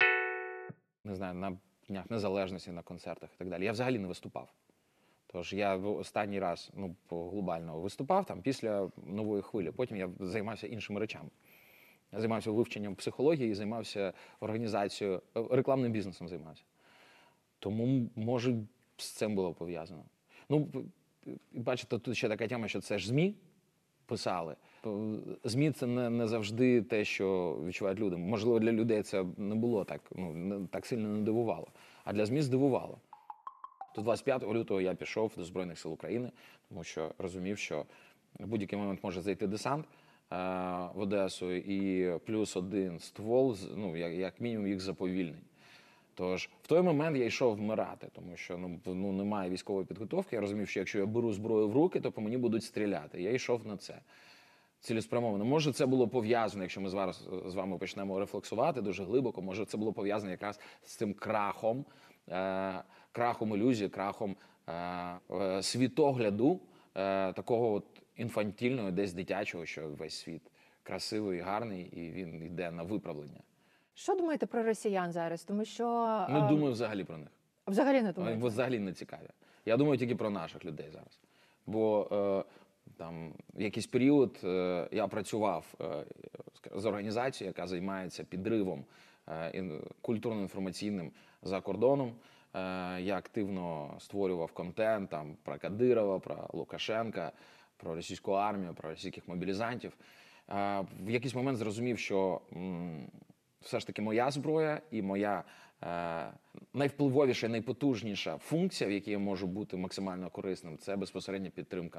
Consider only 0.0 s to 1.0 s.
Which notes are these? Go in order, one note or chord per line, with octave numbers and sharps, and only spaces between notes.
F#4 A4 B4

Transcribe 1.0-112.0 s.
не знаю, на Днях Незалежності, на концертах і так далі. Я взагалі не виступав. Тож я останній раз ну, глобально виступав там після нової хвилі. Потім я займався іншими речами. Я займався вивченням психології, займався організацією, е, рекламним бізнесом займався. Тому, може, з цим було пов'язано. Ну, бачите, тут ще така тема, що це ж ЗМІ писали. ЗМІ це не, не завжди те, що відчувають люди. Можливо, для людей це не було так, ну, так сильно не дивувало. А для ЗМІ здивувало. То 25 лютого я пішов до Збройних сил України, тому що розумів, що в будь-який момент може зайти десант е, в Одесу, і плюс один ствол, ну, як, як мінімум, їх заповільнить. Тож в той момент я йшов вмирати, тому що ну, ну немає військової підготовки. Я розумів, що якщо я беру зброю в руки, то по мені будуть стріляти. Я йшов на це цілеспрямовано. Може, це було пов'язано, якщо ми зараз з вами почнемо рефлексувати дуже глибоко. Може, це було пов'язано якраз з цим крахом, е, крахом ілюзії, крахом е, е, світогляду, е, такого от інфантільного, десь дитячого, що весь світ красивий, гарний, і він йде на виправлення. Що думаєте про росіян зараз? Тому що Не а, думаю взагалі про них. взагалі не Вони взагалі не цікаві. Я думаю тільки про наших людей зараз. Бо е, там якийсь період е, я працював е, з організацією, яка займається підривом е, культурно-інформаційним за кордоном. Е, я активно створював контент там про Кадирова, про Лукашенка, про російську армію, про російських мобілізантів. Е, в якийсь момент зрозумів, що все ж таки моя зброя і моя е, найвпливовіша, найпотужніша функція, в якій я можу бути максимально корисним, це безпосередня підтримка